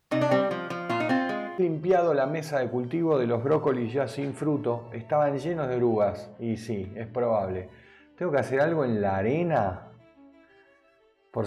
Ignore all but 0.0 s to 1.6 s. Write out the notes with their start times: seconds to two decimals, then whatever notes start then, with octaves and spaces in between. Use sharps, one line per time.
0.11 C3 D#4
0.21 D4
0.31 G3 C4
0.51 F3
0.70 F3
0.89 A#2 F4
1.00 D#4
1.09 C4 F4
1.29 G#3